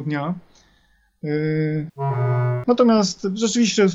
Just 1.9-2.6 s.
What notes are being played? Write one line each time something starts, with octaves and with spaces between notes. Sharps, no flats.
C#3
B2